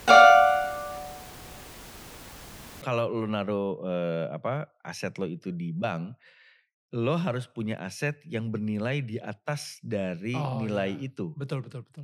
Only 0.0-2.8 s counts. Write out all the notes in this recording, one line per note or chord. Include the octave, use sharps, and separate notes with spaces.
D5 F5 F#5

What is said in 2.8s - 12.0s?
kalau lo naruh eh, apa aset lo itu di bank, lo harus punya aset yang bernilai di atas dari Oh, nilai iya. itu. Betul betul betul.